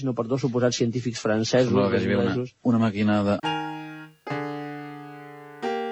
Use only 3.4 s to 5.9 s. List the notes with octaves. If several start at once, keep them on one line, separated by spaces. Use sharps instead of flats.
D#3 A#4 G#5 F7
D3 G#4
A#3 G4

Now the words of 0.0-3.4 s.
sinó per dos suposats científics francesos. hi una, una màquina de,